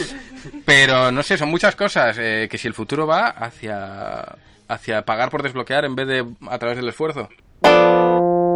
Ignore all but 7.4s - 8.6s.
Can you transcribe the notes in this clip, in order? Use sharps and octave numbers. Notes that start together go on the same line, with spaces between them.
F3 B3 D4 A4 D5